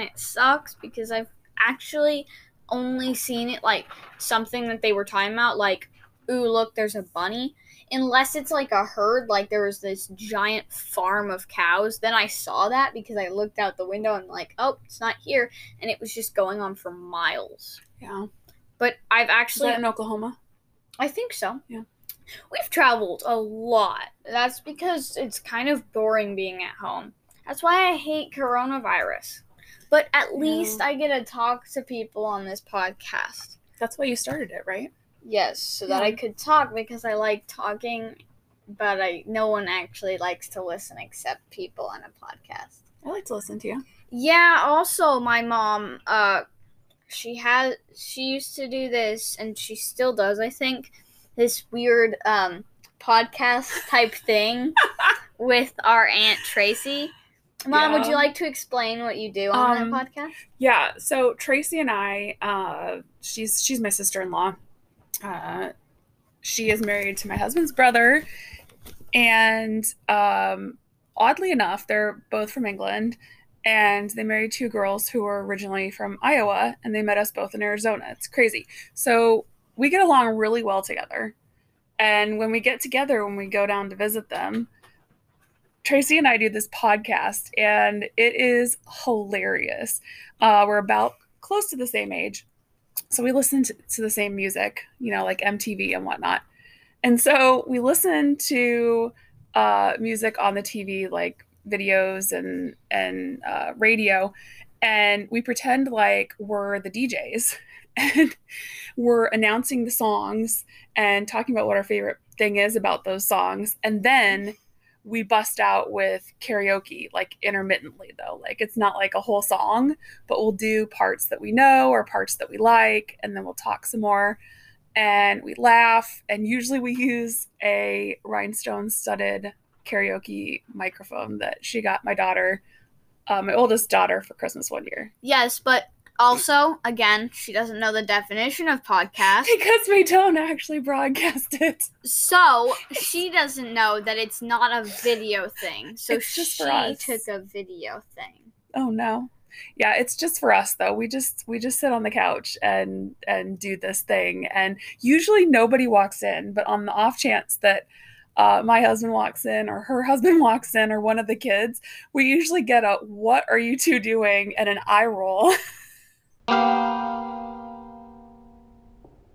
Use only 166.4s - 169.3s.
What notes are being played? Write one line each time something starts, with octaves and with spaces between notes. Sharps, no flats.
A#3 B3 G4 F5